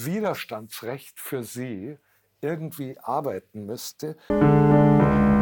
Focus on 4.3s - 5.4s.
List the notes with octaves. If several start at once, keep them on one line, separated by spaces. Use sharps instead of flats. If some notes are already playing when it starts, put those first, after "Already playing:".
Already playing: G#3 D4
D3
G#3 D4
C#2